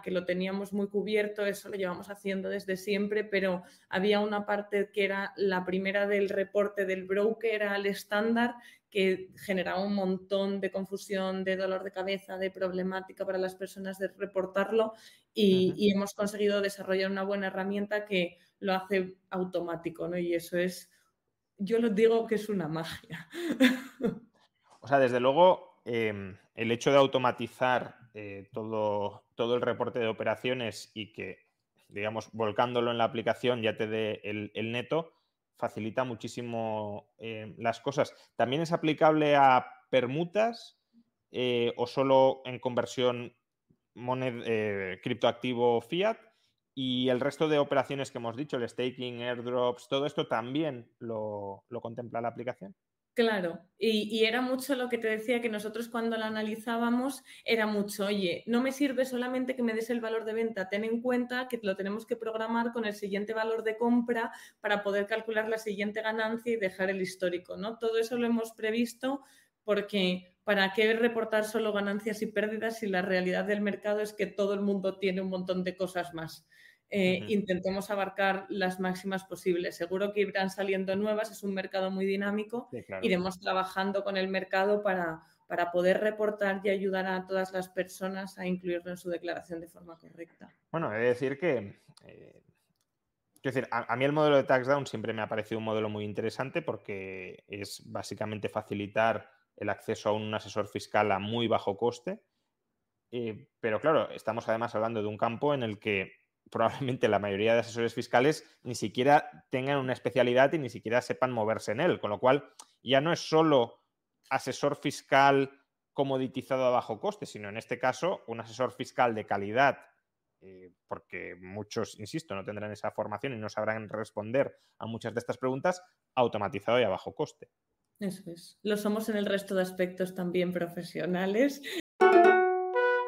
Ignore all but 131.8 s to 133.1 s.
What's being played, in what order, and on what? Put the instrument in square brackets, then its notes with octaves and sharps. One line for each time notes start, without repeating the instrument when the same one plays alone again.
[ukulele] F#4 [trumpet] A4
[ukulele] F4
F#4
[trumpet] B4